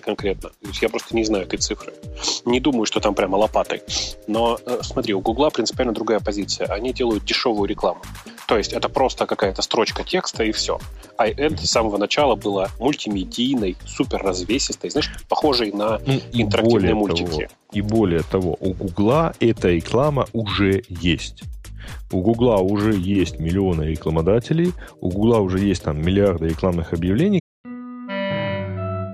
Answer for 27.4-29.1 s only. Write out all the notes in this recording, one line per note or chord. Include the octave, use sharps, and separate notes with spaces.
B3
G3
A2 D3 D#3
G2 F#3
E5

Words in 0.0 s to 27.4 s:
конкретно. Я просто не знаю этой цифры. Не думаю, что там прямо лопатой. Но э, смотри, у Гугла принципиально другая позиция. Они делают дешевую рекламу. То есть это просто какая-то строчка текста и все. iAd с самого начала была мультимедийной, супер развесистой, знаешь, похожей на ну, интерактивные мультики. Того, и более того, у Гугла эта реклама уже есть. У Гугла уже есть миллионы рекламодателей, у Гугла уже есть там миллиарды рекламных объявлений,